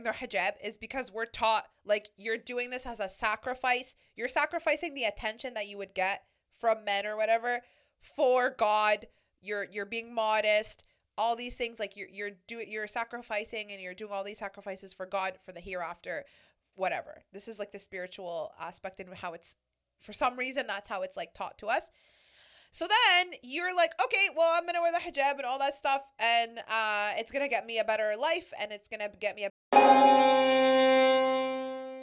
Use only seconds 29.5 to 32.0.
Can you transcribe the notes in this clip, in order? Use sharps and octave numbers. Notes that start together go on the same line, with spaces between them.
C#3 C4 G#5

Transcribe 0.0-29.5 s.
their hijab is because we're taught like you're doing this as a sacrifice, you're sacrificing the attention that you would get from men or whatever for God. You're you're being modest, all these things like you're you're doing you're sacrificing and you're doing all these sacrifices for God for the hereafter, whatever. This is like the spiritual aspect and how it's for some reason that's how it's like taught to us. So then you're like, okay, well, I'm gonna wear the hijab and all that stuff, and uh, it's gonna get me a better life, and it's gonna get me a